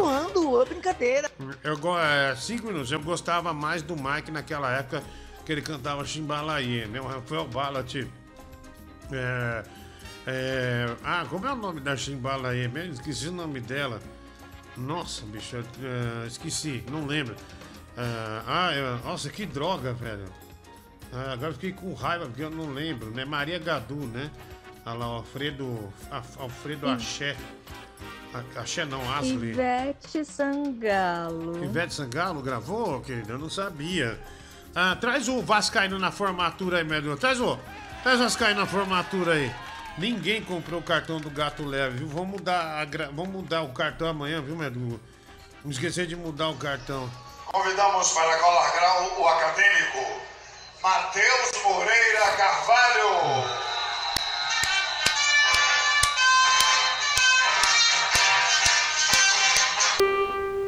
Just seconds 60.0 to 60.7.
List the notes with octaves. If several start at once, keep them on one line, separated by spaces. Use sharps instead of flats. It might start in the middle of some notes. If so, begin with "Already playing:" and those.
Already playing: G4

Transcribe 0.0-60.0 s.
zoando, é brincadeira. Eu, é, cinco minutos. Eu gostava mais do Mike naquela época que ele cantava Chimbalaie, né? O Rafael Ballat. É, é, ah, como é o nome da Chimbalaie mesmo? Esqueci o nome dela. Nossa, bicho, eu, é, esqueci, não lembro. É, ah, eu- nossa, que droga, velho. Ah, agora fiquei com raiva porque eu não lembro, né? Maria Gadu, né? Olha lá, Alfredo, Alfredo. Axé. Axé não, Ashley. Ivete Sangalo. Ivete Sangalo gravou, querido? Eu não sabia. Ah, traz o Vascaíno na formatura aí, meu Deus. Traz o, traz o Vascaíno na formatura aí. Ninguém comprou o cartão do Gato Leve, viu? Vamos mudar, a gra- vamos mudar o cartão amanhã, viu, Medu? Não esquecer de mudar o cartão. Convidamos para colar grau o acadêmico Matheus Moreira Carvalho.